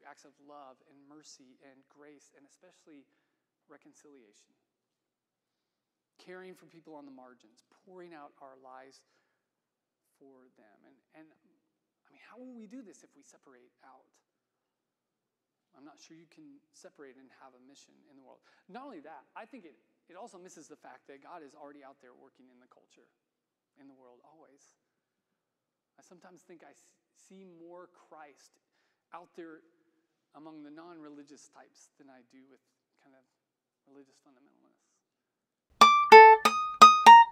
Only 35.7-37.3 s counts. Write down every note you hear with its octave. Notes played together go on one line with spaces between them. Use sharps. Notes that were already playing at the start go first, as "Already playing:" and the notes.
D6
A4
D#6
D#6
A#5